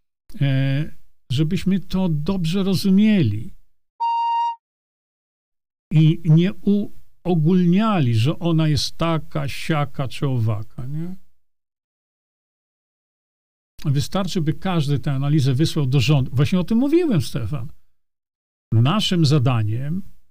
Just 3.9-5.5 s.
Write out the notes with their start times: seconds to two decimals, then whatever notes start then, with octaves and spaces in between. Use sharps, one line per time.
4.00 A#5